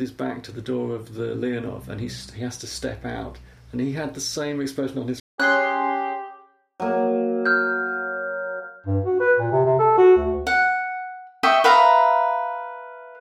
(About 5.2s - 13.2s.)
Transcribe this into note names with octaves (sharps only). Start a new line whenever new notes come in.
C#4 G4 G#4 C6 F#6
F#3 A#3
F6 G6
G2
F#4
B4
A#2
C3
C3
A4
F#4
D2
F#5
D#5 E5 G5 C#6
B4 E5 F5 A#5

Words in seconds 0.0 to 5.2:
his back to the door of the Leonov, and he's he has to step out, and he had the same expression on his